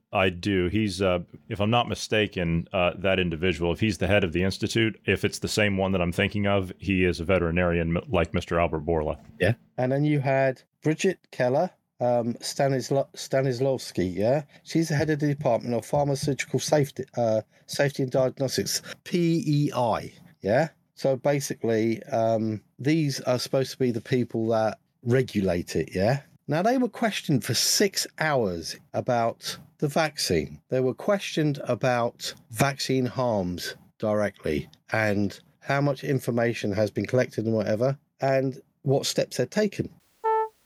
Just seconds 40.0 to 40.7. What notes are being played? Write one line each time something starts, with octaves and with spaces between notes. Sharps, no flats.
A4